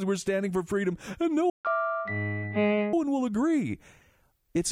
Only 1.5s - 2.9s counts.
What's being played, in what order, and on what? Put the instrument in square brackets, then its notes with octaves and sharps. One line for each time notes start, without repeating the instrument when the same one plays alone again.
[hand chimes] E5 D6 F6
[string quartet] G#2 [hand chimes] B6
[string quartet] G#3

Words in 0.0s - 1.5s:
we're standing for freedom and no